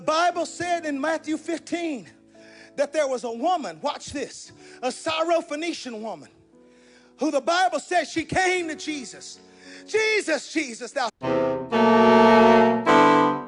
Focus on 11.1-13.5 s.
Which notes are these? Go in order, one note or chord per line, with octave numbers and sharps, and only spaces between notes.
E2 C3
B2 F#3 A3 A#3
D3 G3 B3 E4 C5